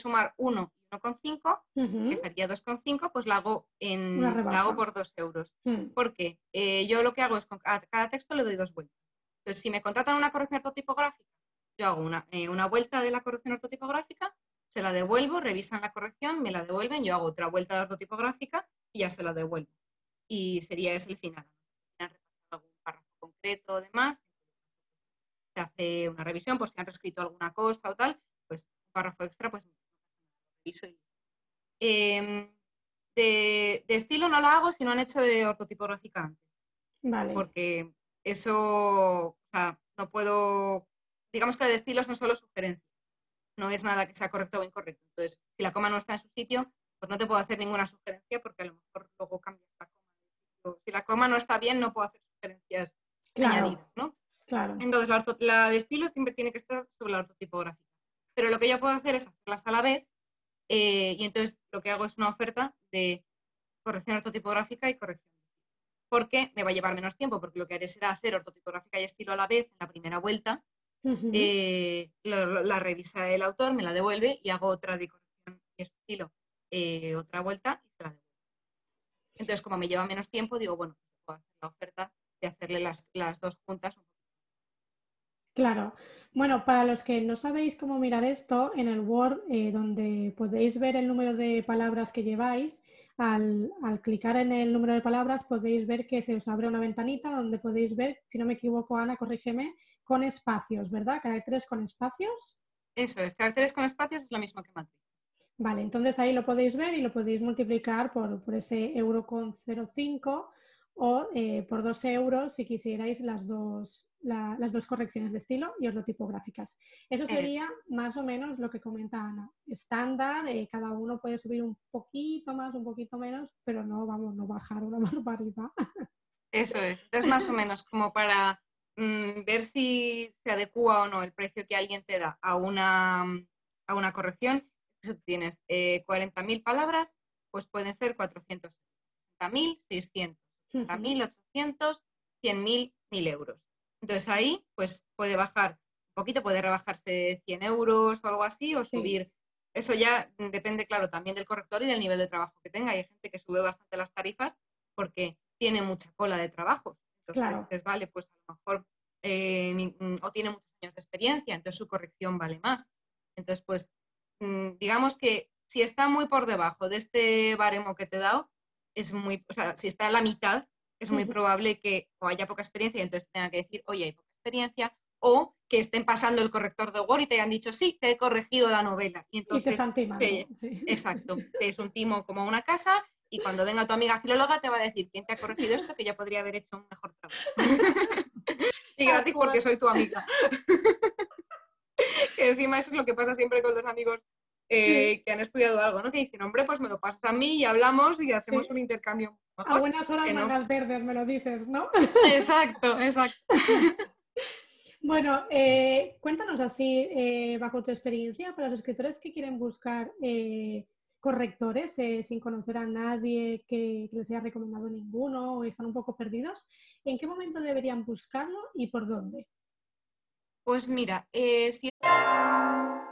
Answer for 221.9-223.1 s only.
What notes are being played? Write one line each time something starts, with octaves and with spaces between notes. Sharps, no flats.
C2 C4 C#4 F5 A5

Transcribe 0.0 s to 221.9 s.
sumar 1 y 1,5, que sería 2,5, pues la hago, en, la hago por 2 euros. Mm. Porque eh, yo lo que hago es con cada, cada, texto le doy dos vueltas. Entonces, si me contratan una corrección ortotipográfica, yo hago una, eh, una vuelta de la corrección ortotipográfica, se la devuelvo, revisan la corrección, me la devuelven, yo hago otra vuelta de ortotipográfica y ya se la devuelvo. Y sería ese el final. algún párrafo concreto o demás, se hace una revisión por si han reescrito alguna cosa o tal, pues un párrafo extra, pues reviso em, de, estilo no lo hago si no han hecho de ortotipográfica antes. Vale. Porque eso, o sea, no puedo, digamos que de estilo son solo sugerencias, no es nada que sea correcto o incorrecto. Entonces, si la coma no está en su sitio, pues no te puedo hacer ninguna sugerencia porque a lo mejor luego cambias la coma. Si la coma no está bien, no puedo hacer sugerencias añadidas, ¿no? Entonces, la, de estilo siempre tiene que estar sobre la ortotipográfica. Pero lo que yo puedo hacer es hacerlas a la vez eh, y entonces lo que hago es una oferta de corrección ortotipográfica y corrección de estilo. Porque me va a llevar menos tiempo, porque lo que haré será hacer ortotipográfica y estilo a la vez en la primera vuelta. Eh, la, revisa el autor, me la devuelve y hago otra de corrección y estilo, eh, otra vuelta y se la devuelvo. Entonces, como me lleva menos tiempo, digo, bueno, pues puedo hacer la oferta de hacerle las, las dos juntas un Claro. Bueno, para los que no sabéis cómo mirar esto, en el Word, eh, donde podéis ver el número de palabras que lleváis, al, clicar en el número de palabras podéis ver que se os abre una ventanita donde podéis ver, si no me equivoco, Ana, corrígeme, con espacios, ¿verdad? Caracteres con espacios. Eso es, caracteres con espacios es lo mismo que matriz. Vale, entonces ahí lo podéis ver y lo podéis multiplicar por, por ese euro con 0,5 o eh, por 2 euros si quisierais las dos las dos correcciones de estilo y ortotipográficas. Eso sería más o menos lo que comenta Ana. Estándar, eh, cada uno puede subir un poquito más, un poquito menos, pero no, vamos, no bajar una barbaridad. Eso es. Es más o menos como para mm, ver si se adecua o no el precio que alguien te da a una, a una corrección. Eso tienes eh, 40.000 palabras, pues pueden ser 460.000, 600, 800, 100.000, 1.000 euros. Entonces ahí, pues puede bajar un poquito, puede rebajarse 100 euros o algo así, o subir. Eso ya depende, claro, también del corrector y del nivel de trabajo que tenga. Hay gente que sube bastante las tarifas porque tiene mucha cola de trabajo. Entonces, vale, pues a lo mejor eh, mm, o tiene muchos años de experiencia, entonces su corrección vale más. Entonces, pues, mm, digamos que si está muy por debajo de este baremo que te he dado, es muy, o sea, si está en la mitad, es muy probable que o haya poca experiencia y entonces tenga que decir, oye, hay poca experiencia, o que estén pasando el corrector de Word y te hayan dicho, sí, te he corregido la novela. Y entonces, te están timando. Exacto, te es un timo como una casa y cuando venga tu amiga filóloga te va a decir, ¿quién te ha corregido esto? Que yo podría haber hecho un mejor trabajo. y gratis porque soy tu amiga. que encima eso es lo que pasa siempre con los amigos eh, que han estudiado algo, ¿no? Que dicen, hombre, pues me lo pasas a mí y hablamos y hacemos un intercambio. a buenas horas mangas verdes, me lo dices, ¿no? Exacto, exacto. bueno, eh, cuéntanos así, eh, bajo tu experiencia, para los escritores que quieren buscar correctores sin conocer a nadie que, les haya recomendado ninguno o están un poco perdidos, ¿en qué momento deberían buscarlo y por dónde? Pues mira, si